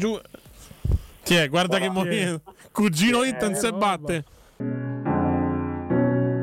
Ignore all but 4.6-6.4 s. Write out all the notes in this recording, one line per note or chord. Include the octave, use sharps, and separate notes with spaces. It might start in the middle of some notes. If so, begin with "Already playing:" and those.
Already playing: B2 G#3 C#4
F2 D3 G#3
B2 F#3 C#4